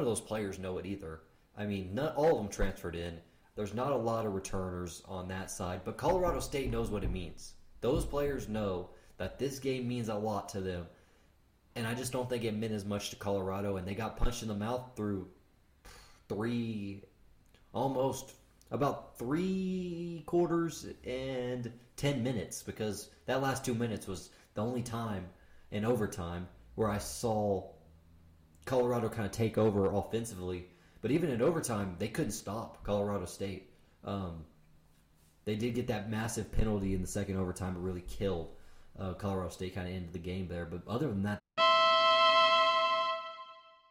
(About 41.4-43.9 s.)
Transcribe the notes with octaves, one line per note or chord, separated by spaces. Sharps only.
E5 C6